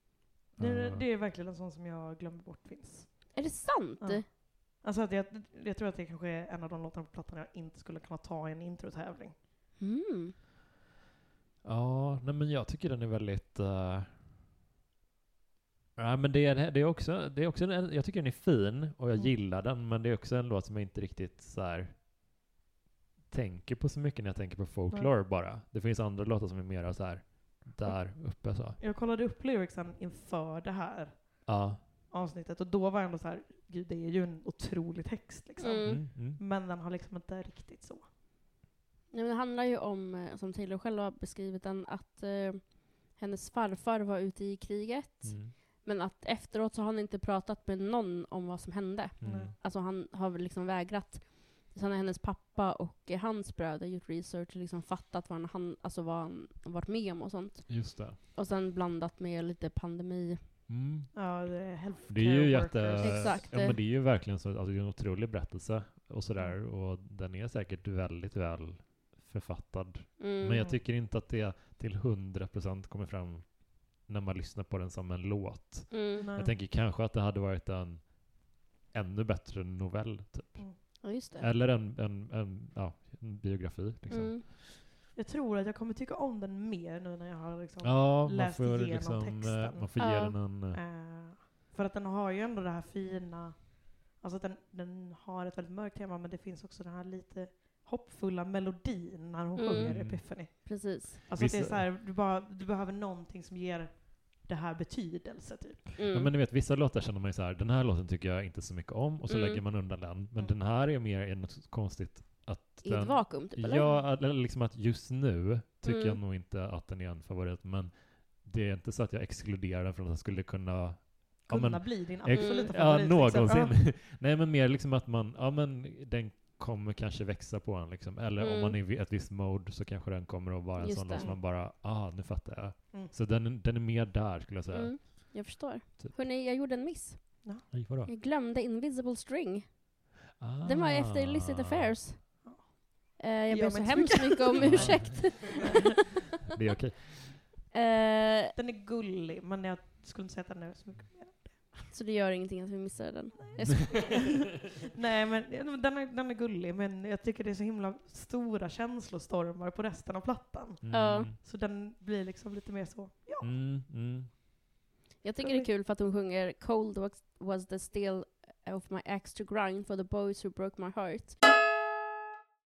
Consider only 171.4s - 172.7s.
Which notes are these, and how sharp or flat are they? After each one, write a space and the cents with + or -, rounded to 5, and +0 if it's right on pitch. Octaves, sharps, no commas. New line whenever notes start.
G#4 +40 E5 +30